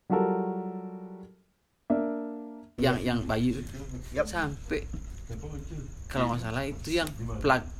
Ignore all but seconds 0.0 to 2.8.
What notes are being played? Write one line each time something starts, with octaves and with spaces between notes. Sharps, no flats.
F#3 G3 F4 F#4 A4 A#4
A#3 D4 E5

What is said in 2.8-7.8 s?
yang yang, yang bayi Yap. sampai kalau nggak salah itu yang plug